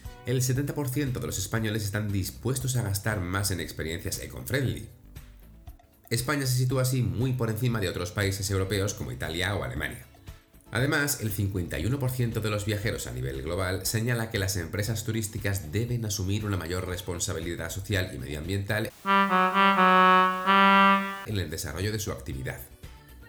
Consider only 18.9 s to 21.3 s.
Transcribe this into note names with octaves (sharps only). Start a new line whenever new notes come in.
G3
F#3
G3
F#3
G3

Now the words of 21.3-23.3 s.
en el desarrollo de su actividad.